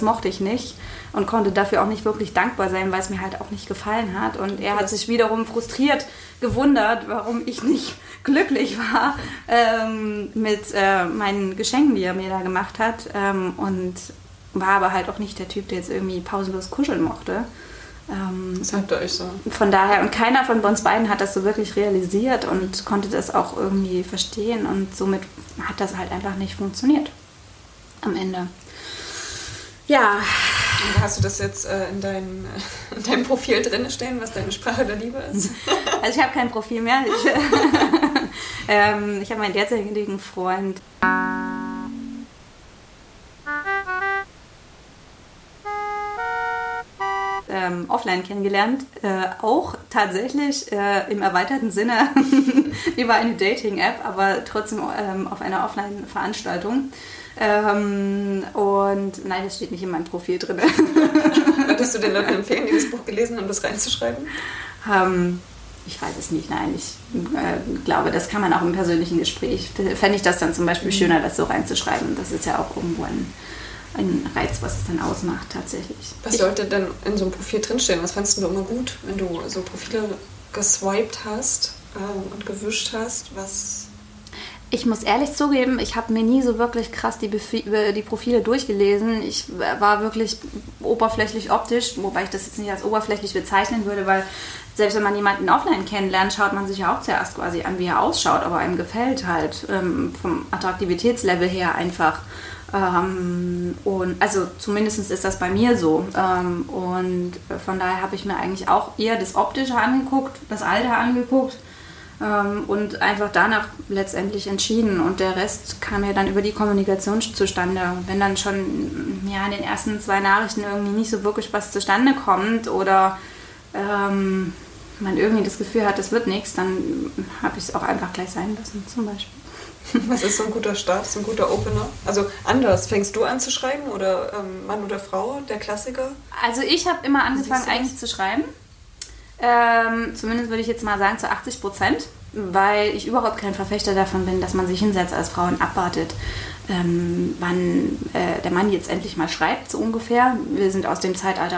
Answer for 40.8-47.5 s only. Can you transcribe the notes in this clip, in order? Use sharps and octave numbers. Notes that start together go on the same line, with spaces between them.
F#3 A#3 C#4
D4
G4
F#4
G4
G#4
A#4 F#5
G4 B5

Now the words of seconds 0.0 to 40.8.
mochte ich nicht und konnte dafür auch nicht wirklich dankbar sein, weil es mir halt auch nicht gefallen hat. Und er hat sich wiederum frustriert gewundert, warum ich nicht glücklich war ähm, mit äh, meinen Geschenken, die er mir da gemacht hat. Ähm, und war aber halt auch nicht der Typ, der jetzt irgendwie pausenlos kuscheln mochte. Ähm, ihr euch so. von daher, und keiner von uns beiden hat das so wirklich realisiert und konnte das auch irgendwie verstehen und somit hat das halt einfach nicht funktioniert am Ende. Ja, Und hast du das jetzt äh, in, dein, äh, in deinem Profil drin stehen, was deine Sprache der Liebe ist? also ich habe kein Profil mehr. Ich, ähm, ich habe meinen derzeitigen Freund